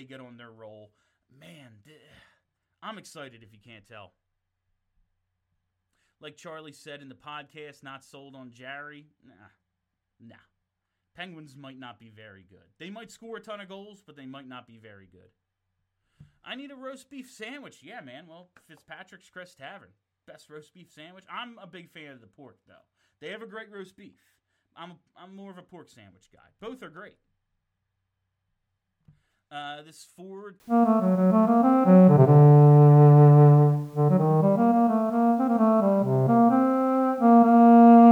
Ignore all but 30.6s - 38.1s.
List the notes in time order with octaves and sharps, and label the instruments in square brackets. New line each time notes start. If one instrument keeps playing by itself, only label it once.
[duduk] A#3
A3
F#3
F#3
A3
A#3
C4
F#3
D3
C3
D3
D3
F#3
D#3
G3
A#3
A#3
A3
A#3
C4
A#3
A3
G3
C3
A#3
C4
A#3
A#3